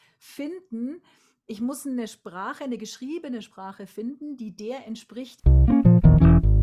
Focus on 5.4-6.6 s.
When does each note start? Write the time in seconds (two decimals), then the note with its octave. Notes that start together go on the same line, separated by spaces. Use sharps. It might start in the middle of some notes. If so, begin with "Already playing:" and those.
5.46 C2
5.68 A#3 C4 C#4
5.85 A#2 F3
6.03 D1 A#1 E2 D#3
6.20 E1 B1 E3 C#4
6.43 G#1